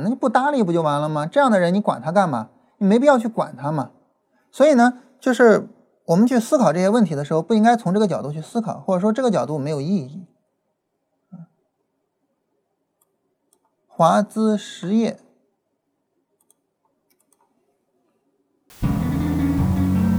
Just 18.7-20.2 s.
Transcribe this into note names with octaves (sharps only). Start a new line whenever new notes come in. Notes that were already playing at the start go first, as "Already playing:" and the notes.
E2 C#3 G#3
B3
C#4
D4
C#4
F#2 C#3
C#4
A3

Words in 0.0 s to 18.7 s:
那你不搭理不就完了吗？这样的人你管他干嘛？你没必要去管他嘛。所以呢，就是。我们去思考这些问题的时候，不应该从这个角度去思考，或者说这个角度没有意义。华资实业，